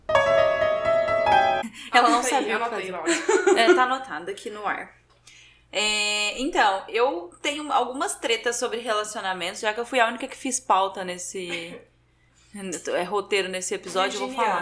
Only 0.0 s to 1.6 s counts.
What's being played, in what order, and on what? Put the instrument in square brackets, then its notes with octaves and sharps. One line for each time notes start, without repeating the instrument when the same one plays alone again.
[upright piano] D#5
C#5
E5
D#5
D#5
E5
E5
G#5
G5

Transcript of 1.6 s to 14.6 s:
Ela não sabia. Laura. É, tá anotado aqui no ar. É, então, eu tenho algumas tretas sobre relacionamentos, já que eu fui a única que fiz pauta nesse é, roteiro nesse episódio, eu vou falar.